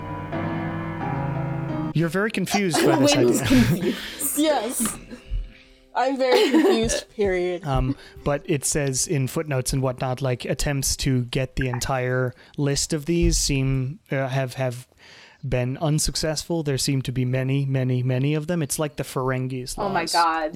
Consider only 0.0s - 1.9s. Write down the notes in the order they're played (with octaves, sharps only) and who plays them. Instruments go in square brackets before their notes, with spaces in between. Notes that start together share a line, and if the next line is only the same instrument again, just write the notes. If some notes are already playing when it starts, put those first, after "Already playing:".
Already playing: [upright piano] G1 G2 D#3 D#4
G#1 G#2 E3 E4
E1 E2 C#3 E3 G4
E4
E3 D#4